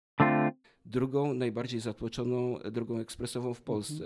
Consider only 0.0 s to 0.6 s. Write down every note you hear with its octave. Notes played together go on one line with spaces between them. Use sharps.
D3 A3 C4 F4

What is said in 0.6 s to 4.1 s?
drugą najbardziej zatłoczoną drogą ekspresową w Polsce.